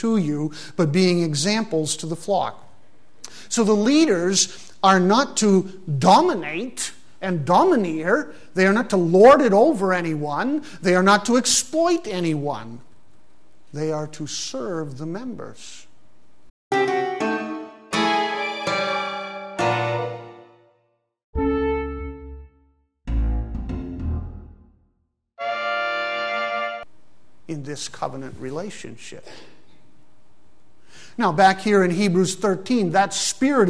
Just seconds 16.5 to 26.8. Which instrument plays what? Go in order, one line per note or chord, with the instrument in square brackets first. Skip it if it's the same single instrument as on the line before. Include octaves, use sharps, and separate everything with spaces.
[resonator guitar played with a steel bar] C4 G4
F#4
A3 D#4
[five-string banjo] A3 [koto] E4 A4 D#5 [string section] G#4 G#5
[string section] D5 G#5 D6
[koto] G3 [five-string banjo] C#5
[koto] A#2 D4 [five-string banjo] F4 [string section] B4 F#5 A#5
[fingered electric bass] C#2 C#4 [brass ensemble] A4
[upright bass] A1
C4
F2
D#1
[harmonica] D5 F5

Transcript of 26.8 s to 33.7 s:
in this covenant relationship. Now, back here in Hebrews 13, that spirit